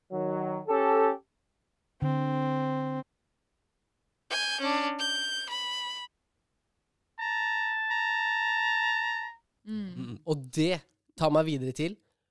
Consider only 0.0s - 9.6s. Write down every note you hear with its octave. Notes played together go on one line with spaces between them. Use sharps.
D#3 F#3
C#4 G4 A4
D3 C4
G#5 G6
C#4 D4
G6
B5
A5 A#5
A#5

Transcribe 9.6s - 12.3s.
Mm. Mm. Og det tar meg videre til